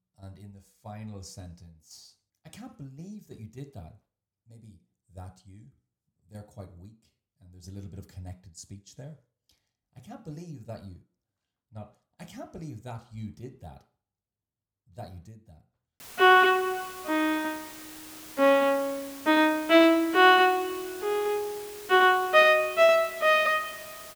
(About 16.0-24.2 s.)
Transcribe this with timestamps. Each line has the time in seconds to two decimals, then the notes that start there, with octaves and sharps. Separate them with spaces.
16.19 F#4
17.07 D#4
18.38 C#4
19.26 D#4
19.70 E4
20.14 F#4
21.02 G#4
21.90 F#4
22.34 D#5
22.78 E5
23.22 D#5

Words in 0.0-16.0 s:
and in the final sentence, I can't believe that you did that. Maybe that you. They're quite weak and there's a little bit of connected speech there. I can't believe that you. Not, I can't believe that you did that. That you did that.